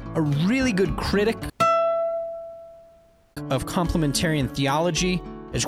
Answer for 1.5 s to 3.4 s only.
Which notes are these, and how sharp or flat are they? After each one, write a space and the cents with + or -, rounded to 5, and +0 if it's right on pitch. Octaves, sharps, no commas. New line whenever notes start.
E5 +20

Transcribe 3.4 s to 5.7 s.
of complementarian theology as